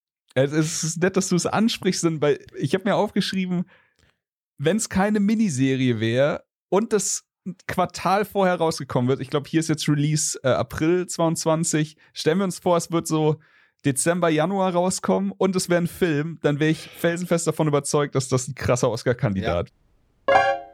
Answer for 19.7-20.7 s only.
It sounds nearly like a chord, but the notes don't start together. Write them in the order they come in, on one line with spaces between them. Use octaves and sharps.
C#5 F5 G5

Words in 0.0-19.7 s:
Es ist nett, dass du es ansprichst, weil ich habe mir aufgeschrieben, wenn es keine Miniserie wäre und das Quartal vorher rausgekommen wird, ich glaube, hier ist jetzt Release äh, April 22, stellen wir uns vor, es wird so Dezember, Januar rauskommen und es wäre ein Film, dann wäre ich felsenfest davon überzeugt, dass das ein krasser Oscar-Kandidat ja.